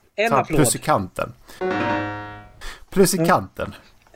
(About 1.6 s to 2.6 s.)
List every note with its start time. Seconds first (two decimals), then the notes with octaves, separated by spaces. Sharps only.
1.61 F#3
1.70 G#2
1.80 A#2
1.90 G#2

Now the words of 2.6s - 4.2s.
Plus i Ja. kanten.